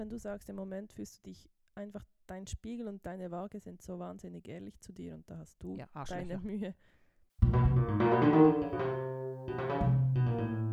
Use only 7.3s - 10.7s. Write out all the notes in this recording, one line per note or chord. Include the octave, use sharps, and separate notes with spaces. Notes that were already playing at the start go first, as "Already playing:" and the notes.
A#2
B2
C3
A#2
G#2
A#2
B2
D3
D#3
D3
C#3
B2
C3
B2
C3
C#3
C3
B2
A#2
A2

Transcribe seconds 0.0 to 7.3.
wenn du sagst, im Moment fühlst du dich einfach, dein Spiegel und deine Waage sind so wahnsinnig ehrlich zu dir und da hast du Ja, deine. Mühe,